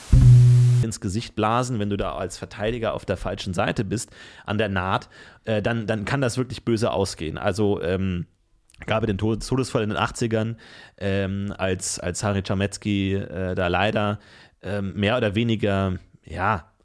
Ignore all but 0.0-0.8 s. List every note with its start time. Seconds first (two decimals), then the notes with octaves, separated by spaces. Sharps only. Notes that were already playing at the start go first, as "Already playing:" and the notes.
0.13 C3
0.21 B2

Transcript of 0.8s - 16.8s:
ins Gesicht blasen, wenn du da als Verteidiger auf der falschen Seite bist, an der Naht, äh, dann, dann kann das wirklich böse ausgehen. Also, ähm, gab es den Tod- Todesfall in den 80ern, ähm, als, als Harry Czarnecki äh, da leider ähm, mehr oder weniger, ja,